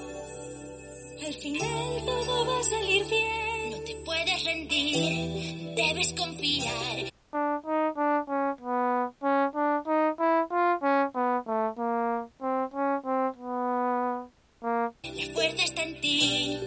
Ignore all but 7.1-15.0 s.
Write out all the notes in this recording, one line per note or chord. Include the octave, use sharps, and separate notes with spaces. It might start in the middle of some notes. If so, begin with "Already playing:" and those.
D4
D#4
D4
C#4
B3
C#4
D4
D#4
E4
F4
C#4
B3
A3
A#3
C4
C#4
C4
B3
A#3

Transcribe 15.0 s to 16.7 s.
La fuerza está en ti.